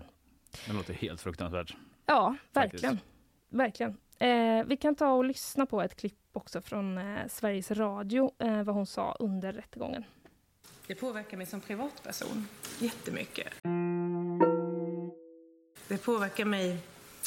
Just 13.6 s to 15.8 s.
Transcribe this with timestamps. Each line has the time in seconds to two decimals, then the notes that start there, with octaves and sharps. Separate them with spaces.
13.65 F3
14.40 E4 B4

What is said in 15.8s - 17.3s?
Det påverkar mig